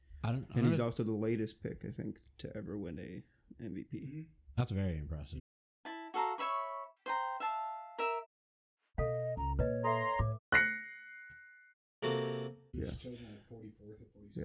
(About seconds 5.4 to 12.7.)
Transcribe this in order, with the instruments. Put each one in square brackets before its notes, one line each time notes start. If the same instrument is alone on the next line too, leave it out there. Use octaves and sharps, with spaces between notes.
[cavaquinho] E4 A5
F#4 A4 F5 A#5
C#5 E5 B5 C#6
C5 G5 A#5
E5 F5 A5
A#4 E5
[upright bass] B2 [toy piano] A4 F5 [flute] D#5
[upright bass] C#2 [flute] A#5
[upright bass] A#2 [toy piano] B4 D#5 [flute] C#5
[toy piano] A4 E5 [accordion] A#5 C6
[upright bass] A2 [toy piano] D6
[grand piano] F#6 A#6 C7 C#7
[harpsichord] C3 A#3 F#4 A4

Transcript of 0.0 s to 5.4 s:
I don't. I And don't he's also the latest pick, I think, to ever win a MVP. that's very impressive.